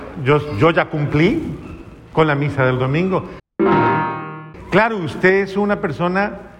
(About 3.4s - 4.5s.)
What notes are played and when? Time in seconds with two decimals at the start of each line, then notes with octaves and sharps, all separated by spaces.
3.59 G3
3.66 A#2
3.72 D#3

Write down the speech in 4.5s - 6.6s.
Claro, usted es una persona